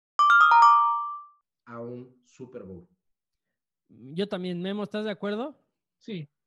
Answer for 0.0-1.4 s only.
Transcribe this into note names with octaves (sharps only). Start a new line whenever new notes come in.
D6
F6
D#6
A#5
D6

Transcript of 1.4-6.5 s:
a un Super Bowl. Yo también, Memo, ¿estás de acuerdo? Sí,